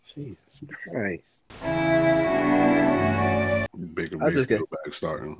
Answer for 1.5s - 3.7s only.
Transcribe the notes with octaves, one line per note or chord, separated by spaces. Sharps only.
E2 C#3 E3 E4
C#3 G3 B3 D4 F#4
E4
G2 E3 A3 C#4 F#4
D5